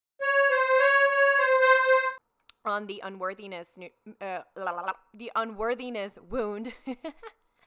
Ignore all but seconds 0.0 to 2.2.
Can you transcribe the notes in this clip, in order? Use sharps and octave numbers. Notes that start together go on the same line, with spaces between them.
C#5
C5
C#5
C#5
C5
C5
C5